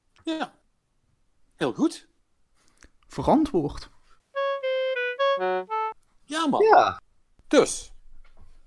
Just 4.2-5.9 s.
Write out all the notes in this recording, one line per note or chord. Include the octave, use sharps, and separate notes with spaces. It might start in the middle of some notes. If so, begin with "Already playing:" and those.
C#5
C5
B4
C#5
F#3
A4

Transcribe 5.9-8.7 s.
Ja, man. Ja. Dus.